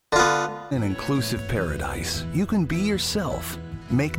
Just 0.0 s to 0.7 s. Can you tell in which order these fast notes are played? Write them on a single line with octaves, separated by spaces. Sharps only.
D3 F4 B3